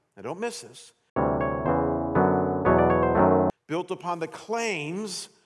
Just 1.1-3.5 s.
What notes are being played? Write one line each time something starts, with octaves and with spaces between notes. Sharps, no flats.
D2 C3 E3 G3 C#5
C#5
E2 C#3 E3 C5
F#2 D3 F#3 B3
E2 B2 F#3 B3 C#5
D5
C#5
C5
F#2 D#3 F#3 A3